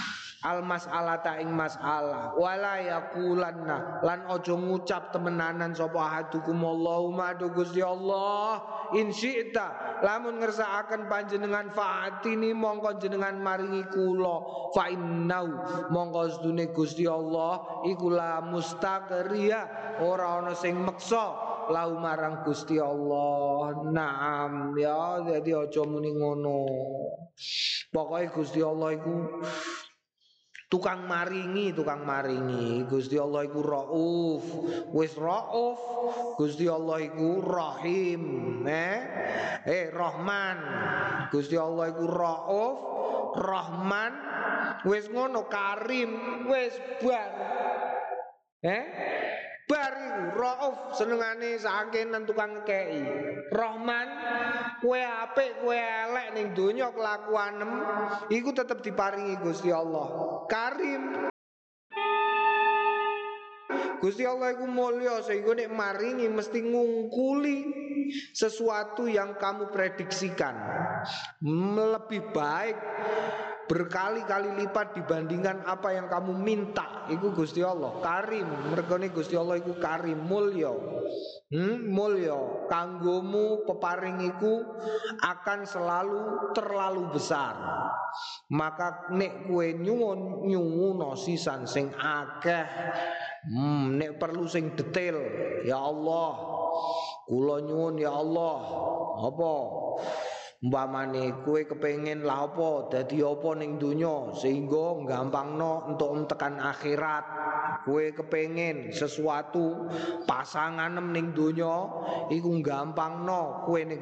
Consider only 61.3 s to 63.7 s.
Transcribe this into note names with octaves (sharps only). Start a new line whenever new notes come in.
G#4 A5